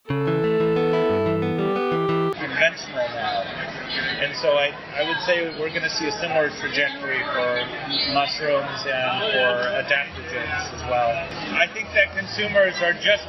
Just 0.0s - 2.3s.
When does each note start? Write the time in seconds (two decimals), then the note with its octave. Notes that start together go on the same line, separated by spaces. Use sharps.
0.10 C#3 A4
0.27 E3
0.44 A3
0.60 E3
0.76 B3
0.93 E4
1.10 G2
1.26 E3
1.42 B3
1.59 G3 G4
1.76 B3
1.92 E3
2.09 E3